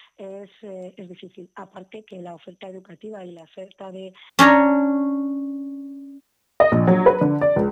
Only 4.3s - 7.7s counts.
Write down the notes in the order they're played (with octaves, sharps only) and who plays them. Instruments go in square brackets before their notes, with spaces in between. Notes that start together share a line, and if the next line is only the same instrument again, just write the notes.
[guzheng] C#4 D4 C#5 A#5
[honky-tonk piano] D#5
A#1
F#3
B4
D3
D5
C#2